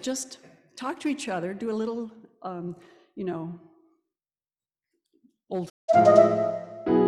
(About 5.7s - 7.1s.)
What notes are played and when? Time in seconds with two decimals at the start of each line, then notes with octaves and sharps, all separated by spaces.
5.89 E5
5.94 A2 F3 G#3 F5
6.06 D#5
6.16 E5
6.86 B2 F#3 B3 E4 G#4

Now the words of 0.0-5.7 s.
just talk to each other, do a little, um, you know, old